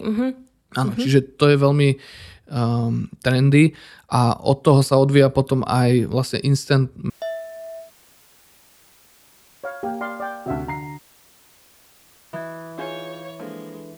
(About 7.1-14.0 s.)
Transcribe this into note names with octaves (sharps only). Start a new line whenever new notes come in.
E5
C#5 F5
A#3 G4
D5 F5 C6
D5 G5
D2 C3 F#4 E5
D3 A#5 C7
E3 D#6 F#6 G#6
D#4 F4 G#4 C#5 E5 F5 G6
F3 G#3 A#3 D4 A4 B4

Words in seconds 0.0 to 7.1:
Uh-huh. Áno, uh-huh. čiže to je veľmi um, trendy a od toho sa odvíja potom aj vlastne instant